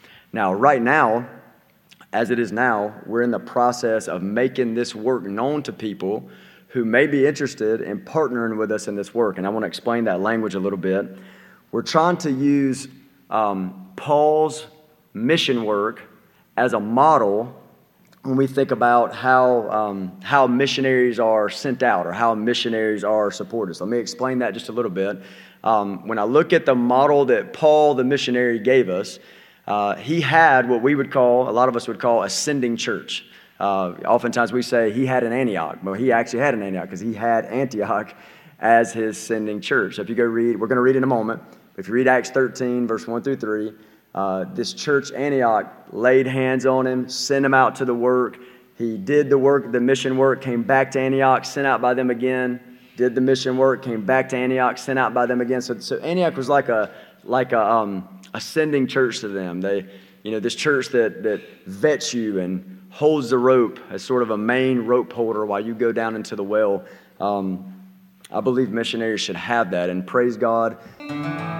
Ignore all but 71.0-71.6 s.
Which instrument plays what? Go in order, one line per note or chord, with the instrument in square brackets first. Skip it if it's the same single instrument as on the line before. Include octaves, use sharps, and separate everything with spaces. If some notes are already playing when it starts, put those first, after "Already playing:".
Already playing: [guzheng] D4
D3
E3
A2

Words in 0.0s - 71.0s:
Now, right now, as it is now, we're in the process of making this work known to people who may be interested in partnering with us in this work. And I want to explain that language a little bit. We're trying to use um, Paul's mission work as a model when we think about how, um, how missionaries are sent out or how missionaries are supported. So let me explain that just a little bit. Um, when I look at the model that Paul, the missionary, gave us, uh, he had what we would call, a lot of us would call, a sending church. Uh, oftentimes we say he had an Antioch. Well, he actually had an Antioch because he had Antioch as his sending church. If you go read, we're going to read in a moment. If you read Acts 13, verse 1 through 3, uh, this church, Antioch, laid hands on him, sent him out to the work. He did the work, the mission work, came back to Antioch, sent out by them again, did the mission work, came back to Antioch, sent out by them again. So, so Antioch was like a, like a, um, a sending church to them. They, you know, this church that, that vets you and holds the rope as sort of a main rope holder while you go down into the well. Um, I believe missionaries should have that, and praise God,